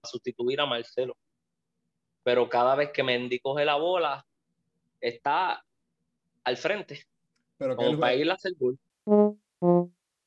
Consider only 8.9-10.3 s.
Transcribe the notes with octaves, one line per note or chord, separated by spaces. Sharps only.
G#3
F3